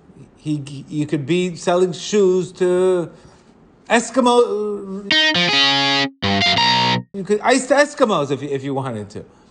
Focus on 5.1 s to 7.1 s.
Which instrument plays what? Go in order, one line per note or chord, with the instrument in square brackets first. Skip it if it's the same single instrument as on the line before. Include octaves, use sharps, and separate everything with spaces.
[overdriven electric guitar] D#4
F3
C#4 G#4
G2
F#2 F5
B1 A#5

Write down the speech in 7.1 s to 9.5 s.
You could ice to Eskimos if you, if you wanted to.